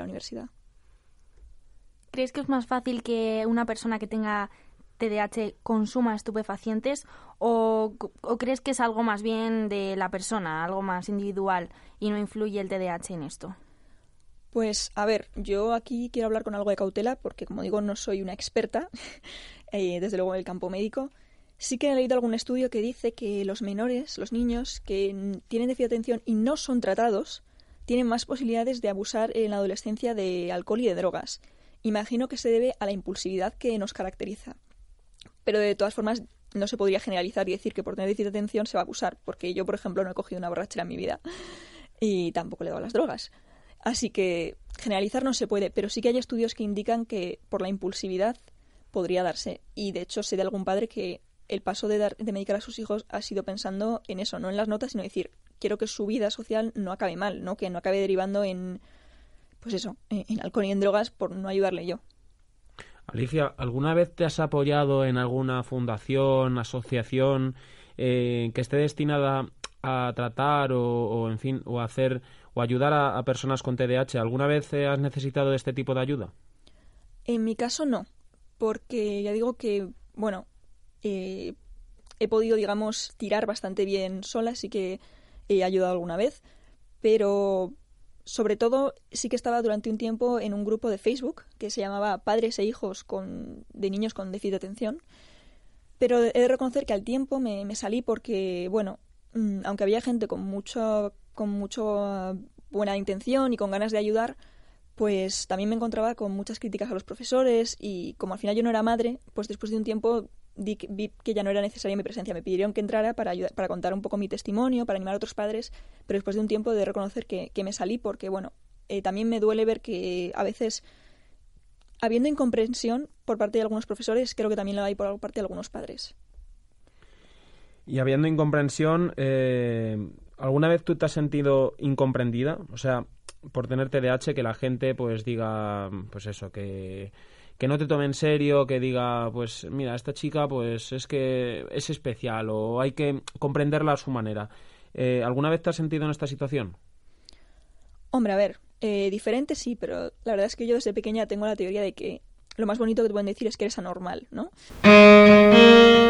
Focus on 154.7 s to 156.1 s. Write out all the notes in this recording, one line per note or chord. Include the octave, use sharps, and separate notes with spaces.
G#3
A#3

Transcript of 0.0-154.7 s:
la universidad. ¿Crees que es más fácil que una persona que tenga TDAH consuma estupefacientes o, o, crees que es algo más bien de la persona, algo más individual y no influye el TDAH en esto? Pues a ver, yo aquí quiero hablar con algo de cautela porque como digo no soy una experta, eh, desde luego en el campo médico. Sí que he leído algún estudio que dice que los menores, los niños que tienen déficit de atención y no son tratados, tienen más posibilidades de abusar en la adolescencia de alcohol y de drogas. Imagino que se debe a la impulsividad que nos caracteriza. Pero de todas formas, no se podría generalizar y decir que por tener déficit de atención se va a abusar, porque yo, por ejemplo, no he cogido una borrachera en mi vida y tampoco le he dado las drogas. Así que generalizar no se puede, pero sí que hay estudios que indican que por la impulsividad podría darse. Y de hecho sé de algún padre que el paso de, dar, de medicar a sus hijos ha sido pensando en eso, no en las notas, sino decir, quiero que su vida social no acabe mal, ¿no? Que no acabe derivando en, pues eso, en alcohol y en drogas por no ayudarle yo. Alicia, ¿alguna vez te has apoyado en alguna fundación, asociación eh, que esté destinada a tratar o, o, en fin, o hacer o ayudar a, a, personas con TDAH? ¿Alguna vez has necesitado de este tipo de ayuda? En mi caso no, porque ya digo que, bueno, eh, he podido, digamos, tirar bastante bien sola, así que he ayudado alguna vez, pero sobre todo sí que estaba durante un tiempo en un grupo de Facebook que se llamaba Padres e Hijos con, de Niños con Déficit de Atención. Pero he de reconocer que al tiempo me, me salí porque, bueno, mmm, aunque había gente con mucho, con mucho buena intención y con ganas de ayudar, pues también me encontraba con muchas críticas a los profesores y como al final yo no era madre, pues después de un tiempo vi, vi que ya no era necesaria mi presencia. Me pidieron que entrara para, ayudar, para contar un poco mi testimonio, para animar a otros padres, pero después de un tiempo de reconocer que, que me salí porque, bueno, eh, también me duele ver que a veces, habiendo incomprensión por parte de algunos profesores, creo que también lo hay por parte de algunos padres. Y habiendo incomprensión, eh, ¿alguna vez tú te has sentido incomprendida? O sea, por tener TDAH, que la gente pues diga, pues eso, que que no te tome en serio, que diga, pues mira, esta chica pues es que es especial o hay que comprenderla a su manera. Eh, ¿Alguna vez te has sentido en esta situación? Hombre, a ver, eh, diferente sí, pero la verdad es que yo desde pequeña tengo la teoría de que lo más bonito que te pueden decir es que eres anormal, ¿no?